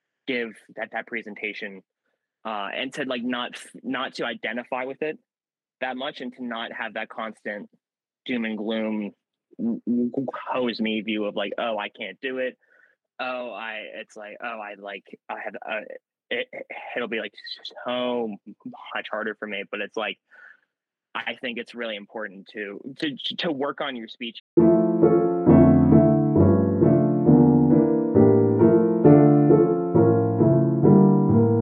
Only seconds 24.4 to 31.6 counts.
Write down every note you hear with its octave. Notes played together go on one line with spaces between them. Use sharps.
F3 A3 E4
F3 C#4 F4 A4
F2 D3 F3 A3 C#4
D3 A3 E4
G2 F3 A3 C#4
C#3 F3 A3 D4 F4
E2 D3 F3 A#3 D4
E3 A#3 D4
A2 E3 A#3 D4 G4
F3 A3 E4 A#4
D3 A3 D4 F4 A4
F3 C#4 F4 A4
A2 F3 C#4 F4 A#4
C#3 F3 A3 E4
D3 G3 A#3 E4
A2 E3 A#3